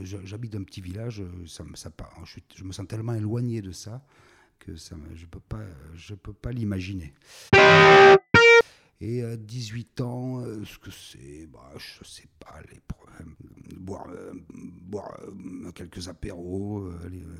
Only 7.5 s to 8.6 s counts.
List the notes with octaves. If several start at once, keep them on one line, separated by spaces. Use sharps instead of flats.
G4 D#5
A#4